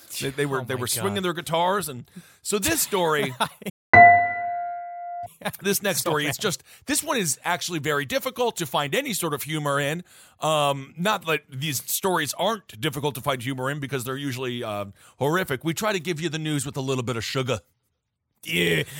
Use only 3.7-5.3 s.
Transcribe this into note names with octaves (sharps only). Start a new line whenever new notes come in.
F5 B6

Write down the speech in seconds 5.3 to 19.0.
this next story, it's just this one is actually very difficult to find any sort of humor in. Um, not that these stories aren't difficult to find humor in because they're usually um, horrific. We try to give you the news with a little bit of sugar. yeah,